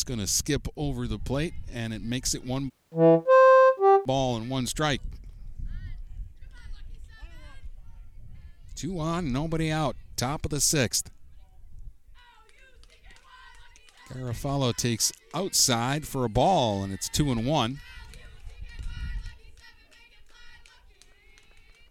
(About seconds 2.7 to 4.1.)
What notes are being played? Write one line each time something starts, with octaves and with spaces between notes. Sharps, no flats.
E3
C5
G4